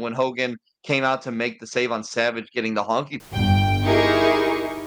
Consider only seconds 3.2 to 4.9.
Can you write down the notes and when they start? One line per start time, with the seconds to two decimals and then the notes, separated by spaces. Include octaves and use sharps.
3.32 G1 G5
3.83 D#4 E4 G4 G#4 A#4 C#6